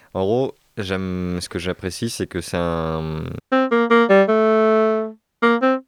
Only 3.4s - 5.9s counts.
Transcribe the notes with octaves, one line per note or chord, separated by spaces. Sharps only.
C4
A#3
A#3
G3
A3
A#3
C4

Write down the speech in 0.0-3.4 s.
en gros j'aime ce que j'apprécie c'est que c'est un